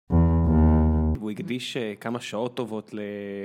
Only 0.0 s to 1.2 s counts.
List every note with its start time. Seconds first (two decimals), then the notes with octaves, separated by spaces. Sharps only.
0.11 E2
0.46 D#2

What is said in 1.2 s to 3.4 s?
והוא הקדיש אה, כמה שעות טובות ל...